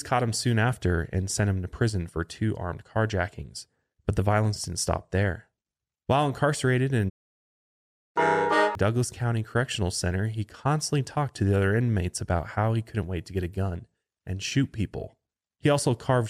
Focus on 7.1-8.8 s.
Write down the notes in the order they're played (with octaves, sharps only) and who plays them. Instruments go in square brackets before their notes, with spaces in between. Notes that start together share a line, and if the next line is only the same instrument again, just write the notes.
[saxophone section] G2 E3 [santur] G#4 A#4
[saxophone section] G#3 D#4 [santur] G#4 D5